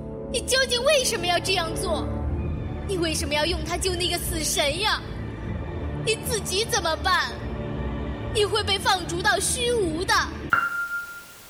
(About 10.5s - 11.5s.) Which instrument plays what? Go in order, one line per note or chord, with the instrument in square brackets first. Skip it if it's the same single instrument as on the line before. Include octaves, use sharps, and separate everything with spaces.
[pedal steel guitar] F6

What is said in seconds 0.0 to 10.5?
你究竟为什么要这样做？你为什么要用它救那个死神呀？你自己怎么办？你会被放逐到虚无的。